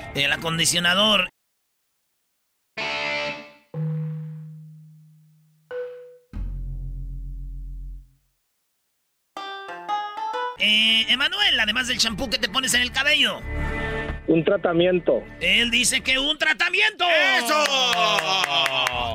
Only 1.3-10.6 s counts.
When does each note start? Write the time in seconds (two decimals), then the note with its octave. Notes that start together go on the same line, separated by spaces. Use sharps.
2.78 A3 D4
3.74 D#3
5.71 B4
6.33 F1 C#3
9.37 G4
9.68 F3
9.89 G#4
10.17 A4
10.33 B4